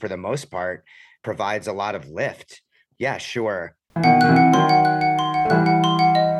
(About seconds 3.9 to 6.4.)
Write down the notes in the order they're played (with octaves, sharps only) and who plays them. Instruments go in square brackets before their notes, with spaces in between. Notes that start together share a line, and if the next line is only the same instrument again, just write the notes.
[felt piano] E3
[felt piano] B2 D#3 [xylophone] F#5
[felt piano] D#3 [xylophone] F#6
[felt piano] C3 E3
[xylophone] F#5
[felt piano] D#3 F#3 [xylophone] C6
[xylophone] F#5
F#6
F#5
C6
F#5
[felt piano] A3
[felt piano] E3 G3 [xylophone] F#6
[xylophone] F#5
C6
F#5
D#5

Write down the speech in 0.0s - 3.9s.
for the most part, provides a lot of lift. Yeah, sure.